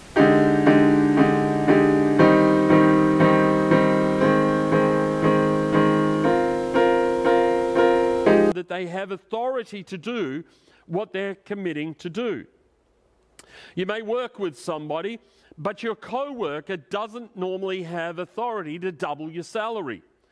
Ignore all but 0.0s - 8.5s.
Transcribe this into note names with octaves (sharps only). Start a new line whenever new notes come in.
D3 G#3 D#4 G4
D3 G#3 D#4 G4
D3 G#3 D#4 G4
D3 G#3 D#4 G4
D#3 G3 C4 D#4
D#3 G3 C4 D#4
D#3 G3 C4 D#4
D#3 G3 C4 D#4
D#3 G#3 C4
D#3 G#3 C4
D#3 G#3 C4
D#3 G#3 C4
C4 F4 A#4
C4 F4 A#4
C4 F4 A#4
C4 F4 A#4
F3 G#3 D#4 G4